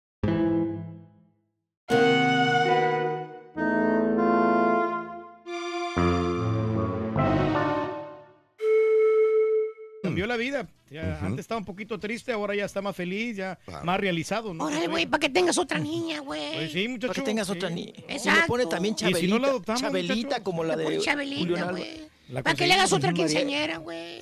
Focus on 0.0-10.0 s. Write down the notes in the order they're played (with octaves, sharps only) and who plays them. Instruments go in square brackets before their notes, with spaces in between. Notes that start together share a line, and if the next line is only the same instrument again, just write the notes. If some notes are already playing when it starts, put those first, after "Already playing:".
[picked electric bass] G#2 E3
[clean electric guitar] C3 [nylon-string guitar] D#3 A#3 [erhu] F#5
[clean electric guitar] F#4 B4
[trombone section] E2 A3 [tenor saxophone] D#4
[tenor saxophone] F4
[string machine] F4 D6
[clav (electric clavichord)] F2
[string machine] A2
[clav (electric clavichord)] F#2
[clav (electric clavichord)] G1 C4 E5 [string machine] D#4 F#4
[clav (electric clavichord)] D4 F4 D5
[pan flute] A4